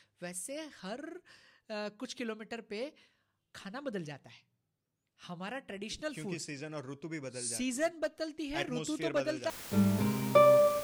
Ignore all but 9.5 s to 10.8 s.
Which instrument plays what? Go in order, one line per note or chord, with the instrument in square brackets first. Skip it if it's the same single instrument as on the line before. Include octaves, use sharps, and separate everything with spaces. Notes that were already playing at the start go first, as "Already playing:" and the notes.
[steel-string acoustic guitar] G#2 G3 A3
C3 G#3 A#4
[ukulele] D5